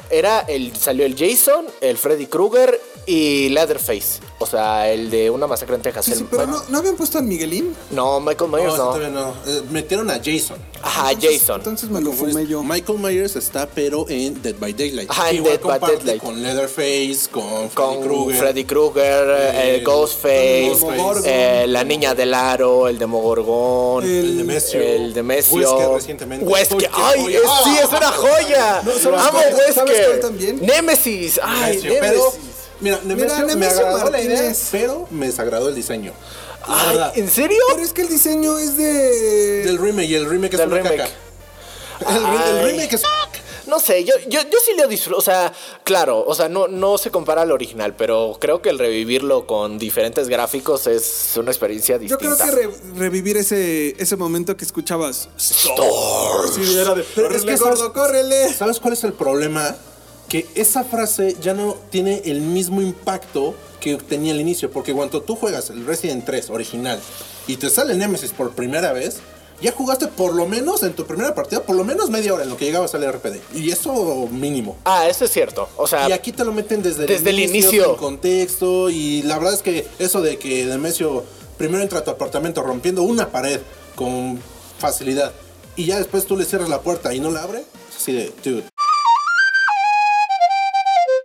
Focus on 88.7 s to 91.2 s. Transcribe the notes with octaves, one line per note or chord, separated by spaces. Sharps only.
D6
D#6
D6
A#5
D6
F6
G6
G6
G#5
G5
G#5
G5
F5
G5
G5
G5
F5
C5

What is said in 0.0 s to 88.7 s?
Era el. Salió el Jason, el Freddy Krueger y Leatherface. O sea, el de una masacre en Texas. Sí, El pero no, ¿no habían puesto al Miguelín. No, Michael No, Myers no. todavía no. Eh, metieron a Jason. Ajá, Entonces- Jason. Entonces me lo fumé yo. Michael Myers está pero en Dead by Daylight. Ajá, en Dead by Daylight. con Leatherface, con Freddy con Krueger. Freddy Krueger, el el Ghostface, Demogorgon. eh, la niña del aro, el Demogorgon, El- El Nemesio. el Demesio. Wesker recientemente. Wesker. ¡Ay! sí, es una joya! No, ¿sabes ¡Amo cuál- Wesker! sabes cuál también? Nemesis. ¡Ay, Nemesis! pero, mira, Nemesio, me Nemesio agradó la idea, Martínez. pero me desagradó el diseño. Ay. ¿En serio? Pero es que el diseño es de. Del remake y el remake es Del una remake. caca. El, el remake es No sé, yo, yo, yo sí lo disfruto. O sea, claro, o sea, no, no se compara al original, pero creo que el revivirlo con diferentes gráficos es una experiencia Yo distinta. creo que re- revivir ese, ese momento que escuchabas. Stars. Sí, era de. Pero es "Córrele, que gordo, córrele. ¿Sabes cuál es el problema? Que esa frase ya no tiene el mismo impacto que tenía al inicio. Porque cuando tú juegas el Resident 3 original y te sale Nemesis por primera vez, ya jugaste por lo menos en tu primera partida, por lo menos media hora en lo que llegabas al RPD. Y eso mínimo. Ah, eso es cierto. O sea, Y aquí te lo meten desde, Desde el inicio. En contexto. Y la verdad es que eso de que Nemesio primero entra a tu apartamento rompiendo una pared con facilidad. Y ya después tú le cierras la puerta y no la abre. Es así de, dude.